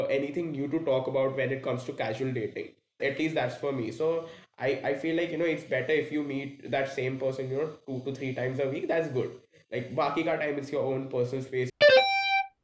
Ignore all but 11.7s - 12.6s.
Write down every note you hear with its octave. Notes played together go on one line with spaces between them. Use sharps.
D5
C5
G5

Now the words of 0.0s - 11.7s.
anything new to talk about when it comes to casual dating. At least that's for me. So I, I feel like you know it's better if you meet that same person you know two to three times a week. That's good. Like baki ka time it's your own personal space.